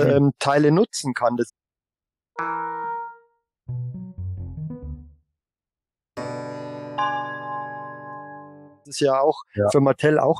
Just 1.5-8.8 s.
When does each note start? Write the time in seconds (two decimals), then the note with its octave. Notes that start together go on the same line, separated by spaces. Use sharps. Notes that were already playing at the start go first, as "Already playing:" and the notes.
2.39 E3 A#4
3.69 B2
3.94 F#3
4.18 F#2
4.37 F1
4.57 D#3
4.70 B3
4.82 D2
6.17 G2 B2 D3
6.98 G#5 C6 G#6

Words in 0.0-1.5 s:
mhm. ähm, Teile nutzen kann. Das